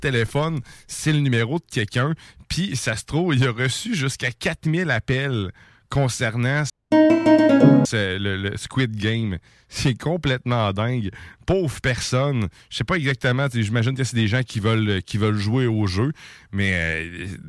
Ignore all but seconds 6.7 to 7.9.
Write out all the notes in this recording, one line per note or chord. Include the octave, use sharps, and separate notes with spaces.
D#4
E4
D#4
D#4
C#4
C#3 G#3 B3 C#4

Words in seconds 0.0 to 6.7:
téléphone, c'est le numéro de quelqu'un, puis ça se trouve, il a reçu jusqu'à 4000 appels concernant